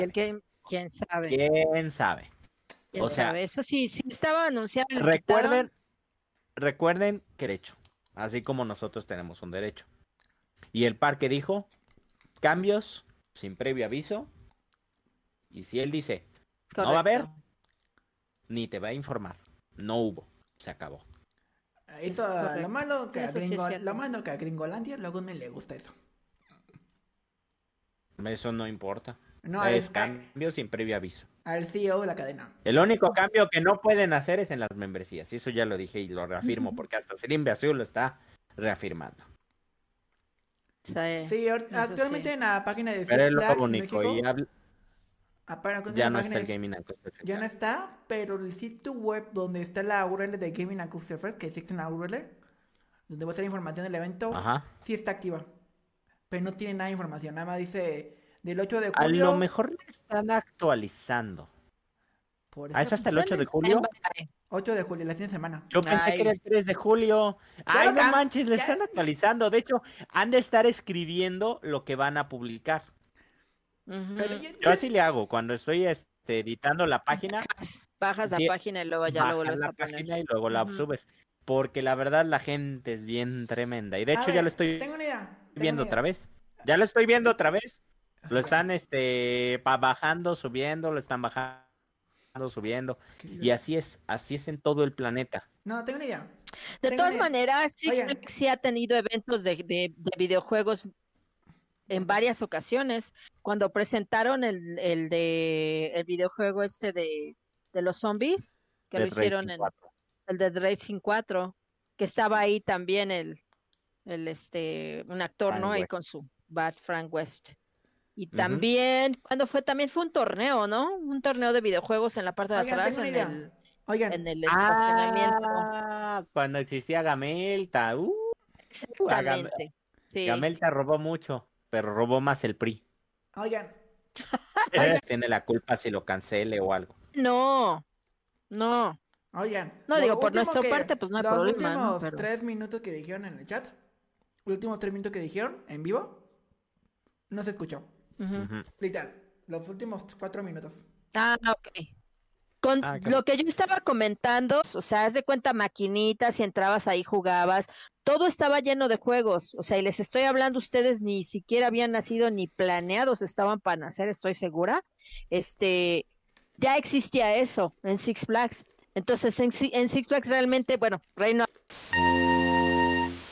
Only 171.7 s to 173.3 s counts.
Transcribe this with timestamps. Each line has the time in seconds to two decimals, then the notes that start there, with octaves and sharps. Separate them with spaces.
171.93 F2 A#5